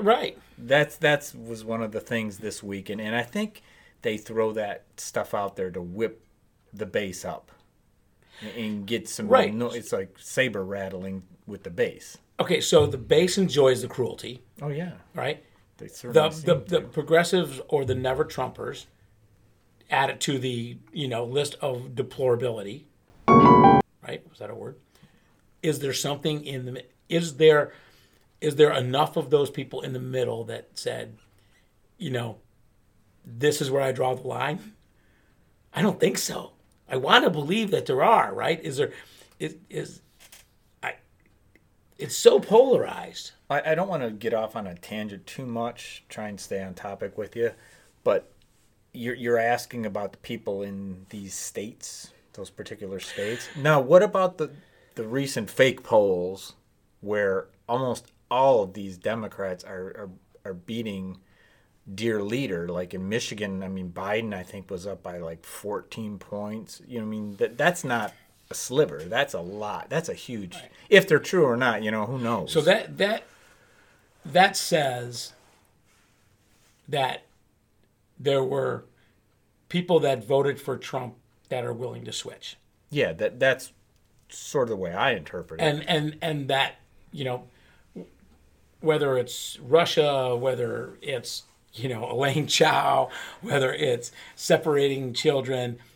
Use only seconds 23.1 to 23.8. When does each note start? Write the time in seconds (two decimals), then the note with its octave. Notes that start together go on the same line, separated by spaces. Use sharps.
23.28 E1 D2 C#3 F#3 A#3 C#6
23.45 B5
23.64 G5